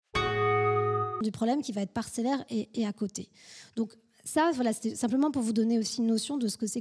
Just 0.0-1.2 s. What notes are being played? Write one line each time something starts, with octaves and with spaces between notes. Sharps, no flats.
A2 F#4 G#4 D#6